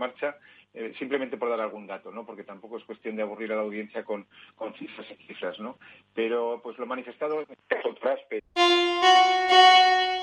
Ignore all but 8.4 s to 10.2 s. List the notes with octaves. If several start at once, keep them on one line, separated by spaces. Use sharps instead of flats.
F4
F#4
F#4